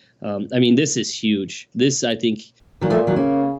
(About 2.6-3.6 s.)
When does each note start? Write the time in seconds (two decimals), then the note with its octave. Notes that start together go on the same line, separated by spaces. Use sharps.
2.81 A#2 D#3 F#3
2.90 F3 A3
3.07 D#3 F#3
3.16 C#3 A#3 C#4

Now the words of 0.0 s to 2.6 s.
Um, I mean, this is huge. This, I think,